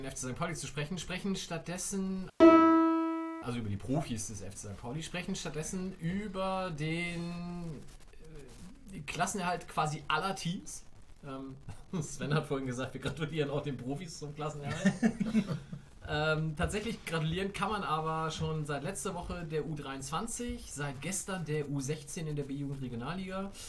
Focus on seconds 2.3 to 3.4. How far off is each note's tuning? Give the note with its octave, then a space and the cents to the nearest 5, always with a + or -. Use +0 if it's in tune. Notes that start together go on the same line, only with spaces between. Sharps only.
E4 -20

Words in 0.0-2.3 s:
FC St. Pauli zu sprechen. Sprechen stattdessen,